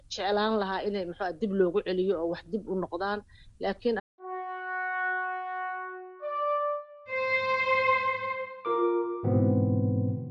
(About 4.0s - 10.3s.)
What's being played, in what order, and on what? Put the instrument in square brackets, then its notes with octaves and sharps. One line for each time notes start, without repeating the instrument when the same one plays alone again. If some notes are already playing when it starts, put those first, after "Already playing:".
[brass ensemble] F#4
D5
[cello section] C5
[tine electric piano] F4 A#4 D6
G#2 B2 D3 E3 B3 C4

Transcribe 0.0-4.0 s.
jeclaan lahaa inay muxuu dib loogu celiyo oo wax dib u noqdaan. Laakiin